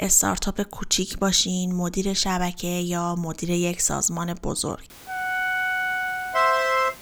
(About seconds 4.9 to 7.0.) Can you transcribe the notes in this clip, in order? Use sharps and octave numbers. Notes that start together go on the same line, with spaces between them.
F#5
C5 E5 C6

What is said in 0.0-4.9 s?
استارتاپ کوچیک باشین، مدیر شبکه یا مدیر یک سازمان بزرگ.